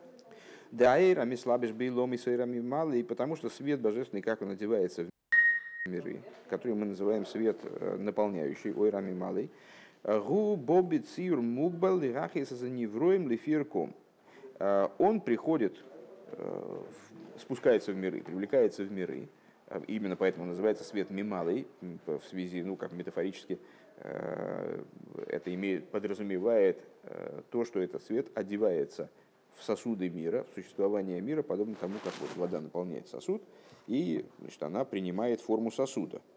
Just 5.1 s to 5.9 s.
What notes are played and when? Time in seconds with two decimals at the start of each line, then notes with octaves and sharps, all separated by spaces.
5.32 A#6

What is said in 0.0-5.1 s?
Даэйрами слабишь бейлом и сейрами мало, и потому что свет божественный, как он одевается в